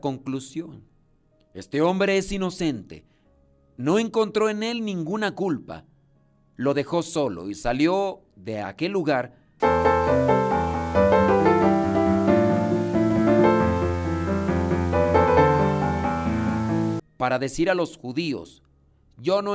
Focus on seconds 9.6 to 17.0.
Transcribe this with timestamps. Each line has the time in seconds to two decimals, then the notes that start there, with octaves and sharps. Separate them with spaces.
9.62 E2 A4 C5
9.84 E2 A4 C5
10.07 C3 B4 D5
10.28 G3 A4 C5
10.51 E2
10.74 E2
10.95 G2 B4 D5
11.12 G2 A4 C5
11.28 G4 B4
11.39 E3
11.45 F4 A4
11.61 G3 E4 G4
11.83 G2
11.95 E4 G4
12.06 G2
12.28 A2 D4 F4
12.50 F3
12.72 F3
12.94 A2 E4
13.10 E4
13.16 A2
13.27 D4 F4
13.38 F3
13.44 A4 C5
13.60 F2
13.82 F2
14.05 E3
14.27 G3
14.48 F2
14.71 F2
14.93 E2 B4 D5
15.14 E2 A4 C5
15.27 B4
15.37 D3 A4 C5
15.59 G3
15.81 E2
16.04 E2
16.26 A2
16.47 A2
16.69 E3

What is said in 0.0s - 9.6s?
conclusión. Este hombre es inocente. No encontró en él ninguna culpa. Lo dejó solo y salió de aquel lugar